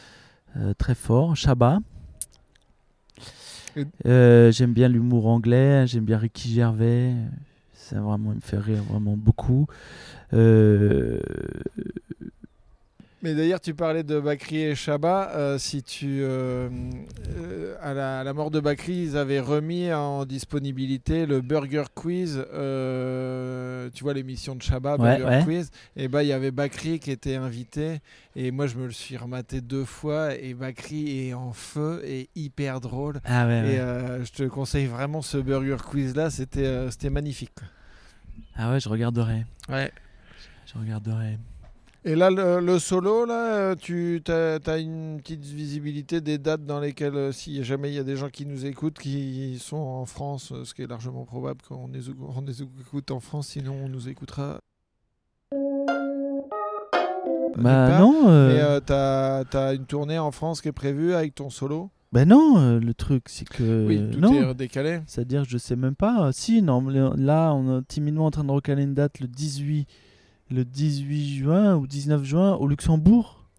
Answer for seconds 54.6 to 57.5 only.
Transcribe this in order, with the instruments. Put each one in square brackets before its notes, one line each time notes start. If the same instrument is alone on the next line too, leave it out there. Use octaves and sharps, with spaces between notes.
[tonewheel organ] C#4
[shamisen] F5
[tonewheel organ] G#4 D#5
[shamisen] F4 C#5 D#5 [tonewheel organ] F#4
[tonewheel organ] C4 E4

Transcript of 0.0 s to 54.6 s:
euh, très fort. Chabat. Euh, j'aime bien l'humour anglais, j'aime bien Ricky Gervais. Ça vraiment, il me fait rire vraiment beaucoup. Euh, Mais d'ailleurs, tu parlais de Bakri et Chabat. euh, si tu, euh, euh, à, la, à la mort de Bakri, ils avaient remis en disponibilité le Burger Quiz. euh, tu vois l'émission de Chabat, Ouais, Burger ouais. Quiz. Et bah, il y avait Bakri qui était invité. Et moi, je me le suis rematé deux fois. Et Bakri est en feu et hyper drôle. Ah ouais. Et je te conseille vraiment ce Burger Quiz là. C'était, c'était magnifique. Ah ouais, je regarderai. Ouais. Je regarderai. Et là, le, le solo, là, euh, tu as, une petite visibilité des dates dans lesquelles, euh, si jamais il y a des gens qui nous écoutent, qui sont en France, euh, ce qui est largement probable qu'on les, les écoute en France, sinon on nous écoutera.